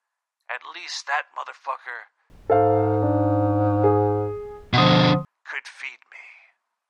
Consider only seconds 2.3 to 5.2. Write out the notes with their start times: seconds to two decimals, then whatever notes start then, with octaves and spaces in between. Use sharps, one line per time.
2.50 G#2 A4 C5 F5
3.02 D4
3.84 G#4
4.73 B2 D3 F3 F#5 C6 D#6